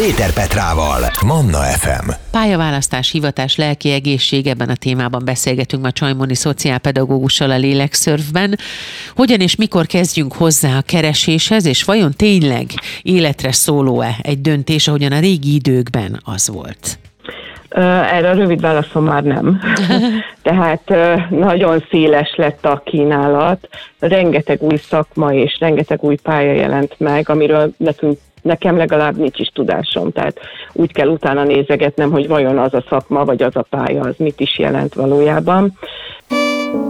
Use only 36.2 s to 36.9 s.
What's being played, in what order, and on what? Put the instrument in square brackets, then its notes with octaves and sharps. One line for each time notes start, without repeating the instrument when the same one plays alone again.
[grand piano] B3 D4 [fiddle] D5
[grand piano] A3 C#4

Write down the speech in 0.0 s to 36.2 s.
Péter Petrával, Manna FM. Pályaválasztás, hivatás, lelki egészség, ebben a témában beszélgetünk ma Csajmoni szociálpedagógussal a Lélekszörfben. Hogyan és mikor kezdjünk hozzá a kereséshez, és vajon tényleg életre szóló-e egy döntés, ahogyan a régi időkben az volt? Erre a rövid válaszom már nem. Tehát nagyon széles lett a kínálat, rengeteg új szakma és rengeteg új pálya jelent meg, amiről nekünk nekem legalább nincs is tudásom, tehát úgy kell utána nézegetnem, hogy vajon az a szakma, vagy az a pálya, az mit is jelent valójában.